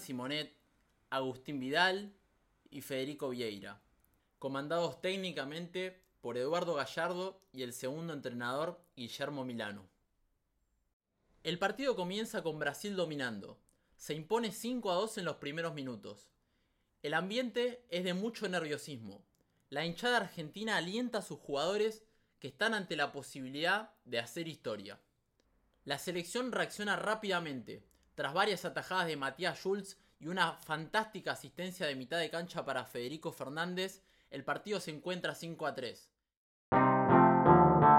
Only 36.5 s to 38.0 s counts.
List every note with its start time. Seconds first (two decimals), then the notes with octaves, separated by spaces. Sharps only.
36.72 C3 G3 C4 D#4
37.09 C3 F3 A3 C4
37.46 D#2 D3 F3
37.82 D3 A3